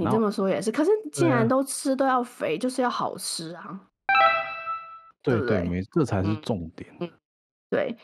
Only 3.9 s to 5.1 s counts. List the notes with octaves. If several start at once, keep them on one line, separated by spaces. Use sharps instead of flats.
G5
E6
E5
E6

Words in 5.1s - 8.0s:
对对，对，没，这才是重点。嗯，对。